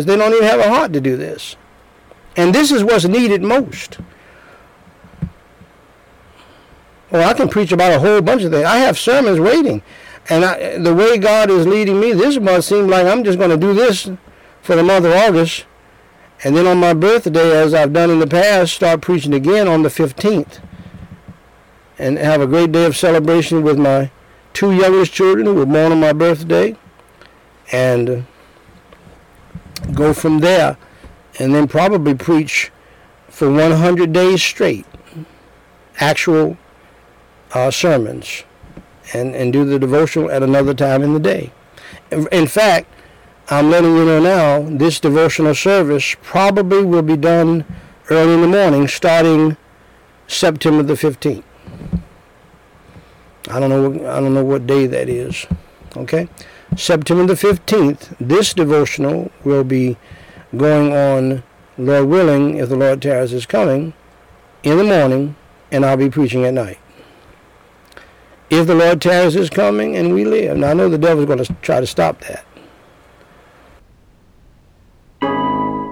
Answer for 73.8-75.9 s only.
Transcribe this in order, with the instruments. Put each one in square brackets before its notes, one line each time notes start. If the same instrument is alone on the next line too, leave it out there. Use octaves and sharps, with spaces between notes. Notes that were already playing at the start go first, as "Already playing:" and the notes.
[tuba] G#1 [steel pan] C#4 G#4 C#5 [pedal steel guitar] B5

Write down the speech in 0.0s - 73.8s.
They don't even have a heart to do this. And this is what's needed most. Well, I can preach about a whole bunch of things. I have sermons waiting. And I, the way God is leading me this month seems like I'm just going to do this for the month of August. And then on my birthday, as I've done in the past, start preaching again on the 15th. And have a great day of celebration with my two youngest children who were born on my birthday. And go from there. And then probably preach for 100 days straight. Actual uh, sermons and, and do the devotional at another time in the day. In fact, I'm letting you know now, this devotional service probably will be done early in the morning starting September the 15th. I don't know I don't know what day that is. Okay? September the 15th, this devotional will be going on Lord willing if the Lord tarries is coming in the morning and I'll be preaching at night if the Lord tarries is coming and we live. Now I know the devil's going to try to stop that.